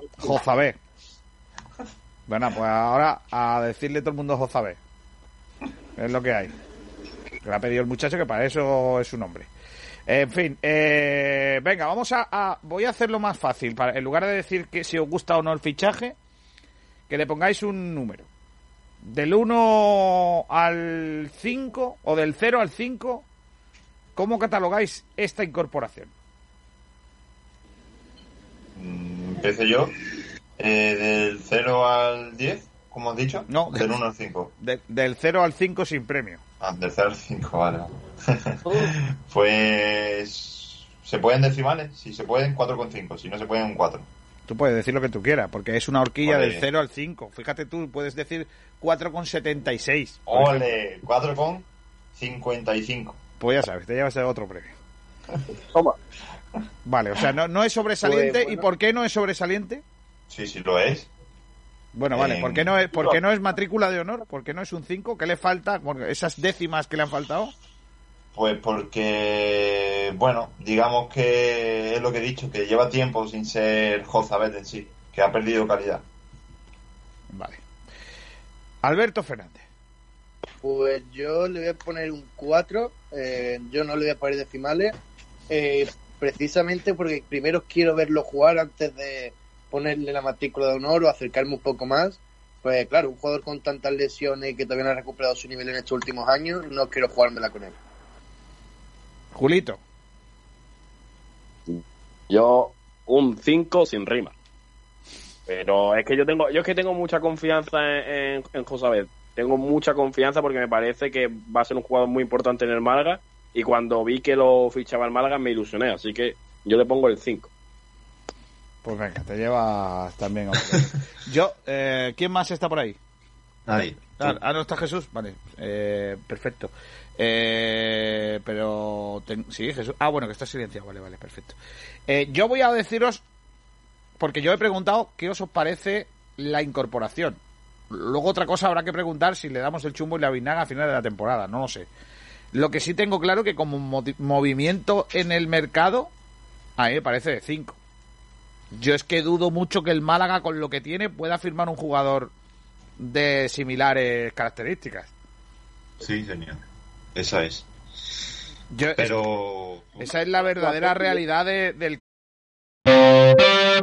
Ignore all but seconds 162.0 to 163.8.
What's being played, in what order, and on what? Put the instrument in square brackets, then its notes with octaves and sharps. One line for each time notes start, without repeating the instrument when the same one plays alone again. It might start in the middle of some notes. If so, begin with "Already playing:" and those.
[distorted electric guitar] C3 [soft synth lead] C5
[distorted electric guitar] G3 D5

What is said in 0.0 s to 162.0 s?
Jozabé. Bueno, pues ahora a decirle todo el mundo Jozabé. Es lo que hay. Que le ha pedido el muchacho que para eso es su nombre. En fin, eh, venga, vamos a, a- Voy a hacerlo más fácil. Para, en lugar de decir que si os gusta o no el fichaje, que le pongáis un número. Del 1 al 5, o del 0 al 5, ¿cómo catalogáis esta incorporación? Mm, Empiezo yo. Eh, del 0 al 10, como has dicho. No. Del 1 al 5. De- del 0 al 5 sin premio. Ah, del 0 al 5, vale. pues. ¿Se pueden decimales? Si se pueden, 4,5. Si no se pueden, un 4. Tú puedes decir lo que tú quieras, porque es una horquilla Ole. del 0 al 5. Fíjate tú, puedes decir 4,76. Ole, 4,55. Pues ya sabes, te llevas otro premio. Toma. Vale, o sea, no, no es sobresaliente. Pues, ¿Y por qué no es sobresaliente? Sí, sí lo es. Bueno, vale, Eh, ¿por qué no es, por qué no es matrícula de honor? ¿Por qué no es un 5? ¿Qué le falta? Porque esas décimas que le han faltado. Pues porque, bueno, digamos que es lo que he dicho, que lleva tiempo sin ser Jozabet en sí, que ha perdido calidad. Vale. Alberto Fernández. Pues yo le voy a poner un 4. eh, yo no le voy a poner decimales. eh, precisamente porque primero quiero verlo jugar antes de ponerle la matrícula de honor o acercarme un poco más. Pues claro, un jugador con tantas lesiones y que todavía no ha recuperado su nivel en estos últimos años, no quiero jugármela con él. Julito. Yo un 5 sin rima. Pero es que yo tengo, yo es que tengo mucha confianza en, en, en Josabet. Tengo mucha confianza porque me parece que va a ser un jugador muy importante en el Málaga. Y cuando vi que lo fichaba el Málaga me ilusioné. Así que yo le pongo el 5. Pues venga, te llevas también otro. Yo, eh, ¿quién más está por ahí? Nadie. Ah, ah, no está Jesús, vale, eh, perfecto. Eh, pero sí, Jesús. Ah, bueno, que está silenciado, vale, vale, perfecto. Eh, yo voy a deciros, porque yo he preguntado qué os parece la incorporación. Luego otra cosa habrá que preguntar si le damos el chumbo y la vinaga a final de la temporada, no lo sé. Lo que sí tengo claro que como movimiento en el mercado, a mí me parece de 5. Yo es que dudo mucho que el Málaga con lo que tiene pueda firmar un jugador de similares características. Sí, señor. Esa es. Yo- Pero. esa es la verdadera realidad de- del